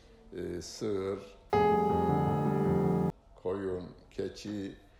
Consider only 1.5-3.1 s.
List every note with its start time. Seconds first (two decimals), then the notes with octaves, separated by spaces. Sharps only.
1.53 F1 G#4
1.72 G3
1.89 F2
2.09 D3
2.27 F1
2.46 G3
2.65 F2
2.83 D3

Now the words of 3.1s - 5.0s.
koyun, keçi